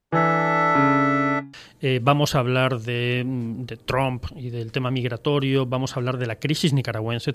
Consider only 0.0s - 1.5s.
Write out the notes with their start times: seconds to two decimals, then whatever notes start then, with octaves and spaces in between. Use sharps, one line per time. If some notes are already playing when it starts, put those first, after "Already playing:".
0.12 E3 D4 A4 E5
0.75 C#3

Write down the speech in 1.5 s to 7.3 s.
Eh, vamos a hablar de, de, Trump y del tema migratorio. Vamos a hablar de la crisis nicaragüense.